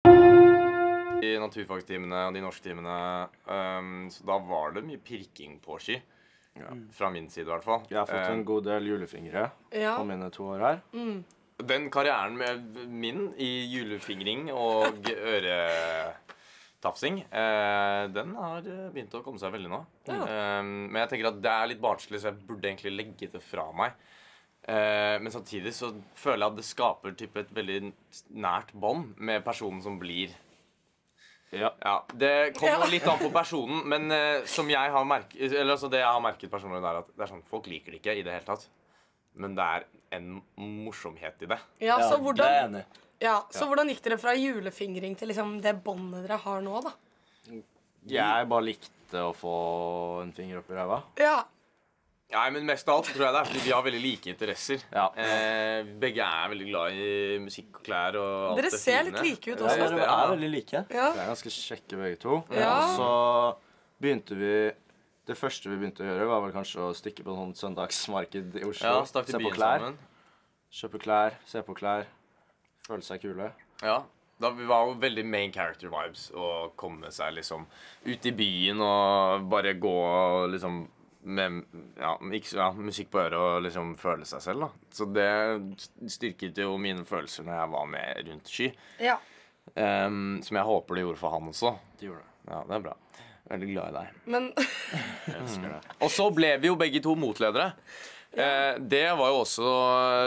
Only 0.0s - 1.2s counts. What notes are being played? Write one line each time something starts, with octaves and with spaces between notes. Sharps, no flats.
F4